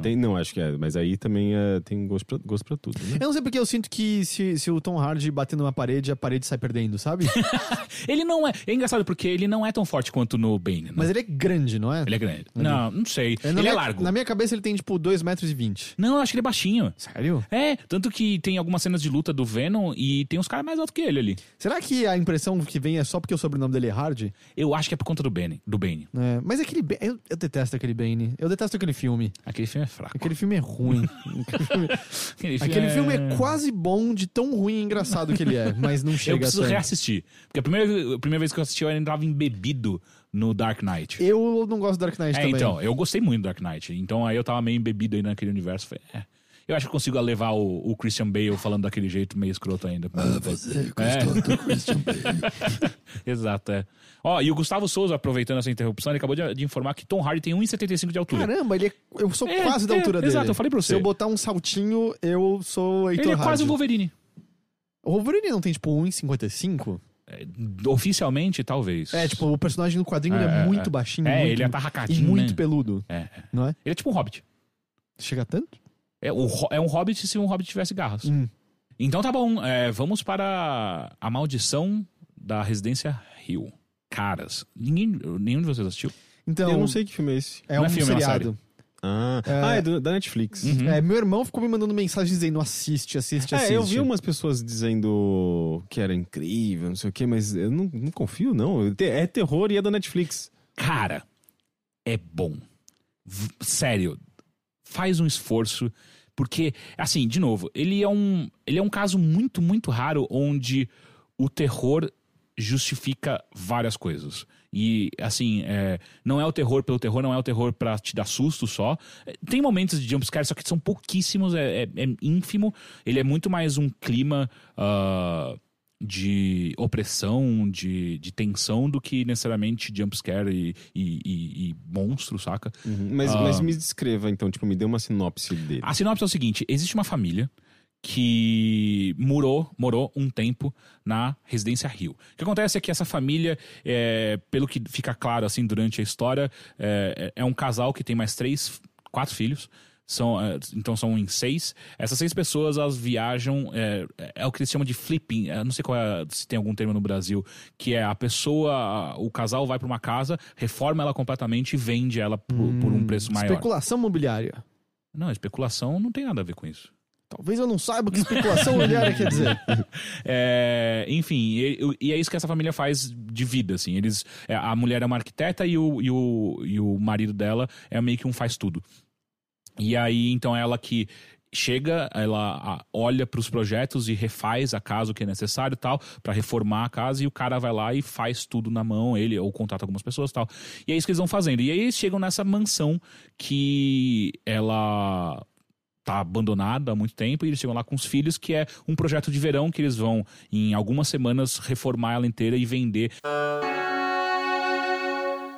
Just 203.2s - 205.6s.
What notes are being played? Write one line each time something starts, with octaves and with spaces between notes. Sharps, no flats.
D3
C#4 F#4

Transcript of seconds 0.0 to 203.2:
tem, não, acho que é. Mas aí também é, tem gosto pra, gosto pra tudo, né? Eu não sei porque eu sinto que se, se o Tom Hardy bater numa parede, a parede sai perdendo, sabe? Ele não é. É engraçado porque ele não é tão forte quanto no Bane, né? Mas ele é grande, não é? Ele é grande. Não, não sei. na ele minha, é largo. Na minha cabeça ele tem tipo 2 metros e 20. Não, eu acho que ele é baixinho. Sério? É, tanto que tem algumas cenas de luta do Venom e tem uns caras mais altos que ele ali. Será que a impressão que vem é só porque o sobrenome dele é Hardy? Eu acho que é por conta do Bane. Do Bane. É, mas aquele. Ba- Eu, eu detesto aquele Bane. Eu detesto aquele filme. Aquele filme é fraco. Aquele filme é ruim. aquele filme, Aquele aquele filme é quase bom de tão ruim e engraçado que ele é, mas não Eu chega preciso a ser. reassistir. Porque a primeira, a primeira vez que eu assisti, eu ainda tava embebido no Dark Knight. Eu não gosto do Dark Knight É, também. então, eu gostei muito do Dark Knight. Então aí eu tava meio embebido aí naquele universo. Falei, é. Eu acho que eu consigo levar o, o Christian Bale falando daquele jeito meio escroto ainda. Ah, você gostou do Christian Bale. Exato, é. Ó, e o Gustavo Souza, aproveitando essa interrupção, ele acabou de, de informar que Tom Hardy tem 1,75 de altura. Caramba, ele é, eu sou É, quase da é, altura dele. exato, eu falei pra você. Se eu botar um saltinho, eu sou Heitor ele é quase Hardy. um Wolverine. O Wolverine não tem, tipo, 1,55? É, oficialmente, talvez. É, tipo, o personagem no quadrinho ele É, é muito é. baixinho. É, muito, ele é atarracadinho, E muito né? peludo, É, é. não é? Ele é tipo um hobbit. Chega tanto? É, o é um hobbit se um hobbit tivesse garras. Hum. Então tá bom, é, vamos para a maldição da Residência Hill. Caras, ninguém, nenhum de vocês assistiu? Então, Eu não sei que filme é esse. é Não um é filme, é seriado. Ah, É. ah, é do- da Netflix. É, meu irmão ficou me mandando mensagem dizendo assiste, assiste, assiste. É, eu vi umas pessoas dizendo que era incrível, não sei o quê, mas eu não, não confio, não. É terror e é da Netflix. Cara, é bom. V- sério, faz um esforço. Porque, assim, de novo, ele é um, ele é um caso muito, muito raro onde o terror justifica várias coisas. E, assim, é, não é o terror pelo terror, não é o terror pra te dar susto só. É, Tem momentos de jumpscare, só que são pouquíssimos, é, é- é ínfimo. Ele é muito mais um clima ah, de opressão, de, de tensão, do que necessariamente jumpscare e, e, e, e monstro, saca? Mas, Ah. mas me descreva, então, tipo, me dê uma sinopse dele. A sinopse é o seguinte: existe uma família que morou, morou um tempo na residência Rio. O que acontece é que essa família, é, pelo que fica claro assim durante a história, é, é um casal que tem mais três, quatro filhos. São, é, então são em seis. Essas seis pessoas elas viajam. É, é o que eles chamam de flipping. Eu não sei qual é, se tem algum termo no Brasil. Que é a pessoa, o casal vai para uma casa, reforma ela completamente e vende ela por, por um preço maior. Especulação imobiliária. Não, especulação não tem nada a ver com isso. Talvez eu não saiba o que especulação imobiliária quer dizer. É, enfim, e, e é isso que essa família faz de vida, assim. Eles, é, a mulher é uma arquiteta e o, e, o, e o marido dela é meio que um faz tudo. E aí, então, ela que chega, ela olha para os projetos e refaz a casa o que é necessário tal, para reformar a casa, e o cara vai lá e faz tudo na mão, ele, ou contrata algumas pessoas tal. E é isso que eles vão fazendo. E aí eles chegam nessa mansão que ela tá abandonada há muito tempo e eles chegam lá com os filhos, que é um projeto de verão que eles vão, em algumas semanas, reformar ela inteira e vender.